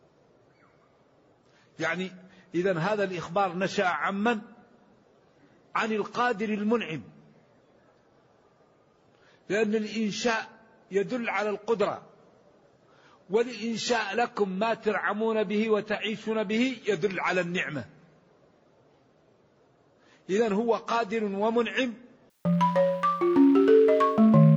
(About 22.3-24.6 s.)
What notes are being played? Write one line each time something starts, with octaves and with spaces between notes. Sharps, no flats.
F3
B5
C#5
D6
F4
C#4
G4
A4
D#5
C#6
A3
D#3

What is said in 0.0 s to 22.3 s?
يعني إذا هذا الإخبار نشأ عن من؟ عن القادر المنعم. لأن الإنشاء يدل على القدرة. والإنشاء لكم ما ترعمون به وتعيشون به يدل على النعمة. إذا هو قادر ومنعم